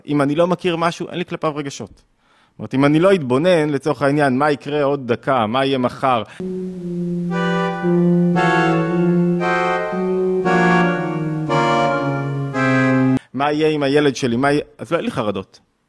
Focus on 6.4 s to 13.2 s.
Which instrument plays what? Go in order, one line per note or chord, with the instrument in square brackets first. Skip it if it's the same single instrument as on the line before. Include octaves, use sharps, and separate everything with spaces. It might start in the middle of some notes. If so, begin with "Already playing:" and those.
Already playing: [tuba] F#3
F3
[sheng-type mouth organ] G4 B4 D5
[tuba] F3
[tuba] E3 [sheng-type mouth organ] F#4 A4 C#5 F5 A5
[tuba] F3
[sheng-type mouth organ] F#4 A4 C5 D#5 G5
[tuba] F#3
[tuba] F3 [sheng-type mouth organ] A#3 D4 F#4 A#4 C#5
[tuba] D#3
[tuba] D3 [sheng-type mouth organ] A#3 C#4 F4 A#4 D5
[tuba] C#3
[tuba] C3 [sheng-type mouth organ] G#4 C5 E5 G5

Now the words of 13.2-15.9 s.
מה יהיה עם הילד שלי, מה יהיה... אז לא אין לי חרדות,